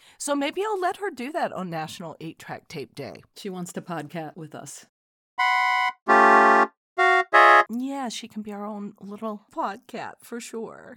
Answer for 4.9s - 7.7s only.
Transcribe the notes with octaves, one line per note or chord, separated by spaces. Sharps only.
F#5 B5 C6
A3 C#4 F4 G4
F#4 F5
F4 G#4 C#5 D#5 E5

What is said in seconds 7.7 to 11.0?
Yeah, she can be our own little podcat for sure.